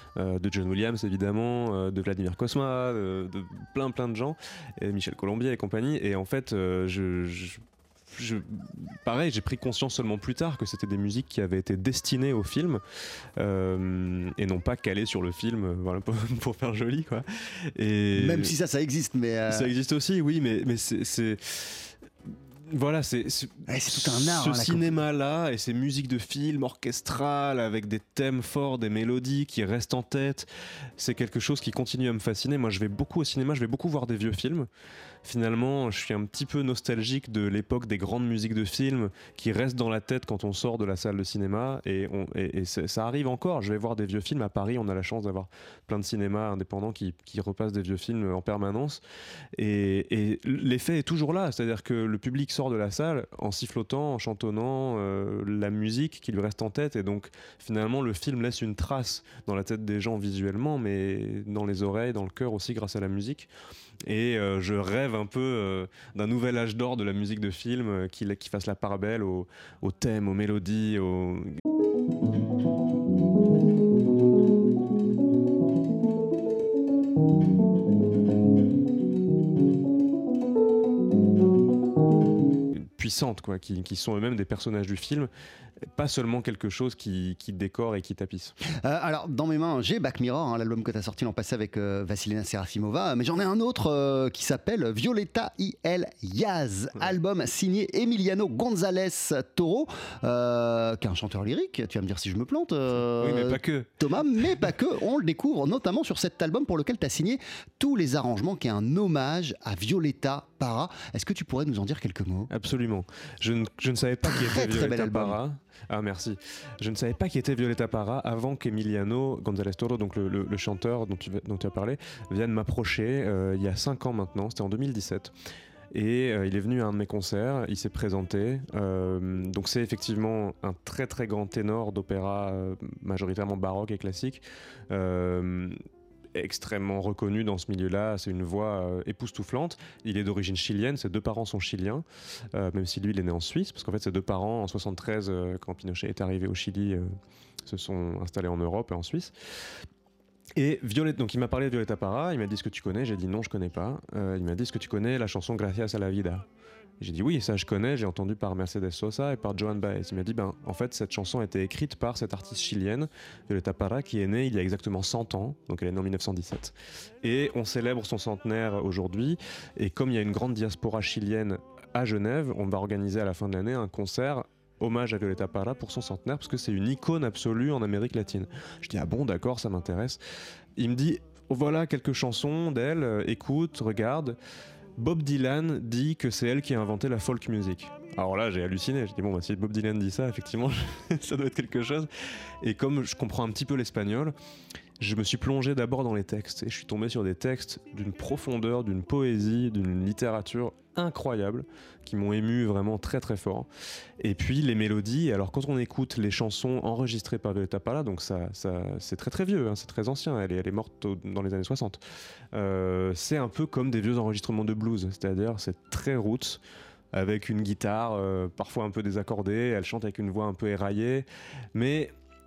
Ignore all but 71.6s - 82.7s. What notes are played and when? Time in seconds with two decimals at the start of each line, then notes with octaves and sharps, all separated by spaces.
71.65 D#4
71.79 G#4
71.94 B3
72.08 E3
72.22 A2
72.36 A2
72.50 B3
72.64 E3
72.78 B3
72.93 E3
73.06 F#2
73.20 E3
73.35 G#3
73.49 D#3
73.63 G#3
73.77 G#3
73.91 B2
74.06 B2
74.20 B2
74.33 G#3
74.47 G#3
74.62 B2
74.76 F#4
74.90 G#3
75.04 B2
75.18 C#4
75.32 B2
75.46 C#4
75.60 E3
75.75 E3
75.89 A3
76.03 A3
76.17 A4
76.31 E4
76.46 A4
76.59 A4
76.73 C#4
76.88 C#4
77.01 C#4
77.16 D#3
77.30 F#2
77.45 F#2
77.59 A3
77.73 E3
77.86 G#2
78.00 G#3
78.15 G#2
78.28 G#2
78.43 C#3
78.57 B3
78.71 C#3
78.86 B3
79.00 F#3
79.14 F#3
79.28 D#3
79.41 F#3
79.56 C#3
79.71 C#3
79.84 C#4
79.99 C#4
80.13 E4
80.27 B3
80.42 B3
80.55 A4
80.70 B3
80.84 B3
80.97 F#3
81.11 G#2
81.25 F#3
81.40 F#3
81.54 B2
81.68 B3
81.82 F#4
81.96 D#3
82.10 G#3
82.24 D#3
82.38 C#3